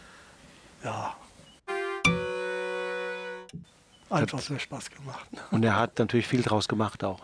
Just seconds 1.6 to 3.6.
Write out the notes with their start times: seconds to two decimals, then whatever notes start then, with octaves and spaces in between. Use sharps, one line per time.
1.68 F4 G4
2.05 F#3 B4 D6